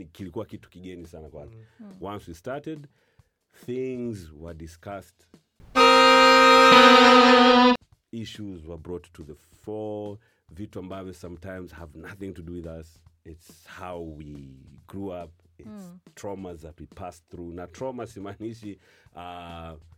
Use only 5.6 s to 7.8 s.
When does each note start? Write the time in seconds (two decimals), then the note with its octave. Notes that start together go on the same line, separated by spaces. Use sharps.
5.76 C4 A#4 D#6
6.72 B3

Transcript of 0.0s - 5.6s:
ni- kilikuwa kitu kigeni sana kwake. Once we started things were discussed